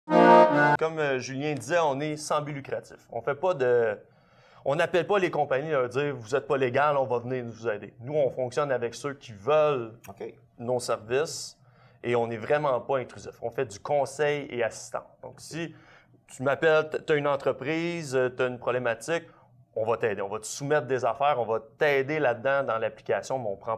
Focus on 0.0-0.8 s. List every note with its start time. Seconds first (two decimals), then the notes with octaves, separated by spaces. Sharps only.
0.10 F3 A#3 D#4
0.19 D4
0.27 D#4
0.51 D3 D4